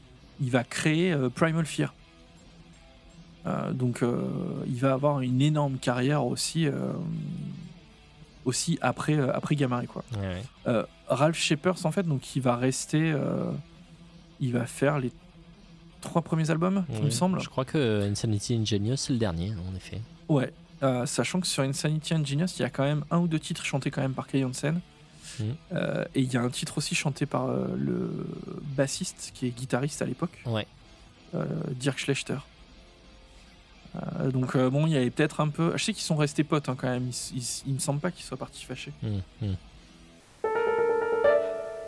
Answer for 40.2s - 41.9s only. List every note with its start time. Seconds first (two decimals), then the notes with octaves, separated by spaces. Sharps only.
40.44 A4
40.55 A#4
40.67 A4
40.78 A#4
40.89 A4
41.02 A#4
41.12 A4
41.24 D5
41.29 E5